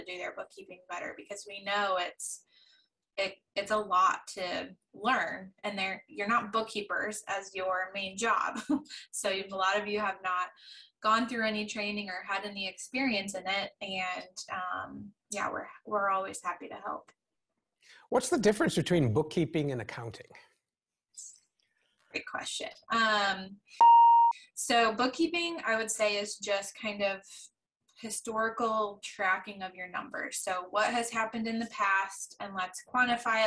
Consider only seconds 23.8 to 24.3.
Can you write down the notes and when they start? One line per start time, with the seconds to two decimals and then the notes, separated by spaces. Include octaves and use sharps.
23.81 A#5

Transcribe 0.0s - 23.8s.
do their bookkeeping better because we know it's it, it's a lot to learn and they're you're not bookkeepers as your main job. So a lot of you have not gone through any training or had any experience in it and um, yeah we're we're always happy to help. What's the difference between bookkeeping and accounting great question um,